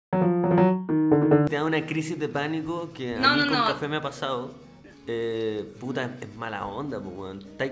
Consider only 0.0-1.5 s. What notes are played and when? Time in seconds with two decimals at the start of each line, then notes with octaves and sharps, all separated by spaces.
0.13 F#3
0.21 F3
0.44 F#3
0.51 F3
0.58 F#3
0.89 D#3
1.11 D3
1.22 D#3
1.31 D3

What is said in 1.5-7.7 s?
te da una crisis de pánico, que a No, mí no, con no. café me ha pasado, eh, puta, es mala onda, pues, weón. Estáis